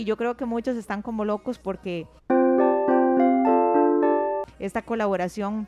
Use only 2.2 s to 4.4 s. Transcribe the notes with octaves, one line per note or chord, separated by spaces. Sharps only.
C4 F4 C5 G5
G4 D5 A5
C4 F4 C5 G5
C4 G4 F5
F4 A4 D5 F5 A5
D4 F4 A4
G4 D5 A5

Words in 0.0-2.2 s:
yo creo que muchos están como locos porque